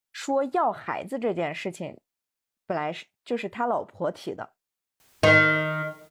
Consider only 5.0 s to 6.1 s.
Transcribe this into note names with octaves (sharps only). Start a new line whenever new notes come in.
D#3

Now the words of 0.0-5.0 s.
说要孩子这件事情，本来是就是他老婆提的，